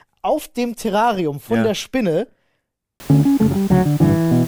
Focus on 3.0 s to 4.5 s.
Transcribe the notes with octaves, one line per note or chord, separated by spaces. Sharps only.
D2 D3 C#4
C#4
F#1 E2 C#3 A3
F#3
G3
D2 C#3 F#3
D3
A1 G2 D3 E3
B2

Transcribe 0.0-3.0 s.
auf dem Terrarium von Ja. der Spinne